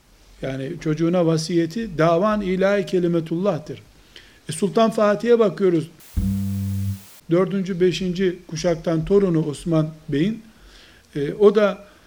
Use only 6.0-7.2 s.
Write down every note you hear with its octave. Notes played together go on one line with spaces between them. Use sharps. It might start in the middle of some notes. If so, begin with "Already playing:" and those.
G2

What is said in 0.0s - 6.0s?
Yani çocuğuna vasiyeti davan ilahi kelimetullah'tır. E Sultan Fatih'e bakıyoruz.